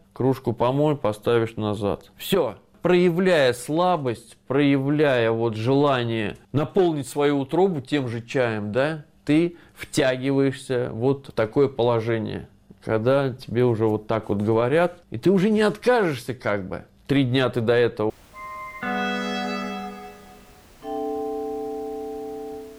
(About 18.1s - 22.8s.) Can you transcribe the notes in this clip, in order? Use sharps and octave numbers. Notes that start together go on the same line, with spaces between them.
D#5 C6
G3 B3 G#4 E5 F#5
C4 D4 A4 E5 G5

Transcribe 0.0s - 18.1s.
кружку помой, поставишь назад. Все, проявляя слабость, проявляя вот желание наполнить свою утробу тем же чаем, да, ты втягиваешься вот в такое положение, когда тебе уже вот так вот говорят, и ты уже не откажешься как бы три дня ты до этого